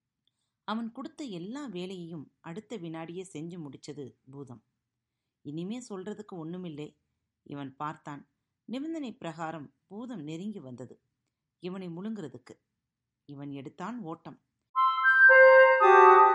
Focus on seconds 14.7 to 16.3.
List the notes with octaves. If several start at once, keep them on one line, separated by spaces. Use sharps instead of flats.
C6 E6
G6
C5 A#5
F#4 G4 A5 D#6